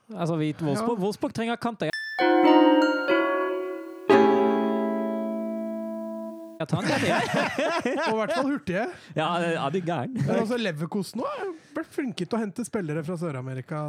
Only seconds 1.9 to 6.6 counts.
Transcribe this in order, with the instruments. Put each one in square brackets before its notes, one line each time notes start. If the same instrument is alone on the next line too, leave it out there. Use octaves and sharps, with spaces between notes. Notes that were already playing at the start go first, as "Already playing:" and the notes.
[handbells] A6
D#4 F4 C5 F#5
D4 D#4 C5 D#5 A#5
F6
E4 F#4 C#5
[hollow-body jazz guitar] A3 C#4 E4 G4 G#4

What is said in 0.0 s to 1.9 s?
Altså, vi, Wolfsburg, Wolfsburg trenger kanter.